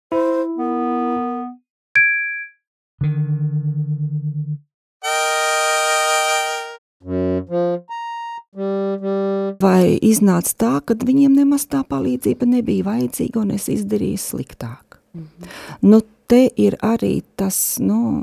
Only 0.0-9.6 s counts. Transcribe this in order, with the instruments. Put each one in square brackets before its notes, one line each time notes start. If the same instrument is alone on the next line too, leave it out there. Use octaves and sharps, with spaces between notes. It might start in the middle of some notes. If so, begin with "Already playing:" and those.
[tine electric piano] E4 [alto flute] C5
[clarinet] B3 [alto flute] A#4
[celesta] G#6 D7
[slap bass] D3 D#3
[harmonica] A#4 D#5 G5
[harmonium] F#2
F3
A#5
G3
G3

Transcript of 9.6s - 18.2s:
vai iznāca tā, ka viņiem nemaz tā palīdzība nebija vajadzīga un es izdarīju sliktāk. Mm. Nu, te ir arī tas, nu,